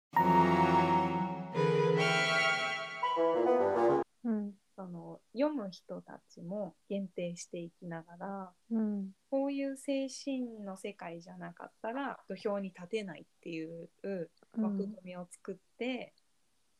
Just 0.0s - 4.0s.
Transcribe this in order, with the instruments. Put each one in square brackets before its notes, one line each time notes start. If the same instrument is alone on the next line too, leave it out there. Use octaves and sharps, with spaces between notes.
[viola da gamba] F2 E3 F#3 [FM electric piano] A#5
[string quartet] D3 E3 G#4 A#4 B4
E5 G5 C#6 F6
[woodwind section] B5
E3
A#2
B3
G2
A#2
C#2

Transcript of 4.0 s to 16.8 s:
うん。その読む人たちも限定していきながらうん。こういう精神の世界じゃなかったら土俵に立てないっていう枠組みを作って、